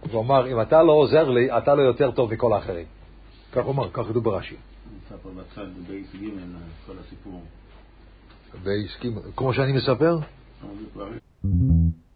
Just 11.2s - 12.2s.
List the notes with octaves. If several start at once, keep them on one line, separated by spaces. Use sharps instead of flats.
G2
F2
C3
E2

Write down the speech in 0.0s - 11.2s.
הוא אמר, אם אתה לא עוזר לי, אתה לא יותר טוב מכל האחרים. כך הוא אמר, כך כתוב ברש"י. נמצא פה בצד בייס ג' כל הסיפור. בייס ג', כמו שאני מספר?